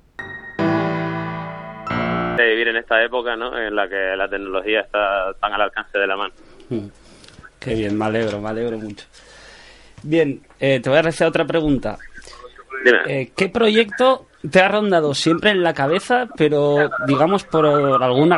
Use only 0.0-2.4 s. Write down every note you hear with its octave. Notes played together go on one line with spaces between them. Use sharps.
A#6
A2 E3 G3
A#1 E6